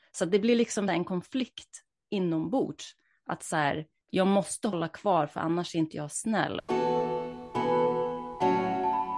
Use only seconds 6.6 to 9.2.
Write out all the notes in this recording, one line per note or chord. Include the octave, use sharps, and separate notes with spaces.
E3 B3 F#4 A4 A5 C#6
E3 B3 F#4 A4 G#5 B5
A2 F#3 C#4 F#4 F#5 A5
A5
B5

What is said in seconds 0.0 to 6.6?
Så det blir liksom en konflikt inombords. Att så här, jag måste hålla kvar för annars är inte jag snäll.